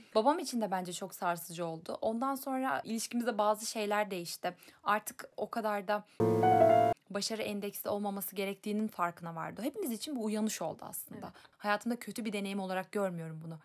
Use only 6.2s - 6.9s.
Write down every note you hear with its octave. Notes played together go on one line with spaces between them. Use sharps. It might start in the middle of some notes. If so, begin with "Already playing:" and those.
Already playing: A2 F3 A#3
F#5
F5
E5
F5